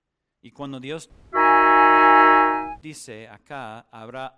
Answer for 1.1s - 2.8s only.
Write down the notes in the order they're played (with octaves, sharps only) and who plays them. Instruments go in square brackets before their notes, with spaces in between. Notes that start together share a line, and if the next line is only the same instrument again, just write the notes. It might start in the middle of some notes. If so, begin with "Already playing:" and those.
[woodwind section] D#3 D#4 F#4 E5 G#5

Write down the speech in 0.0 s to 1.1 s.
Y cuando Dios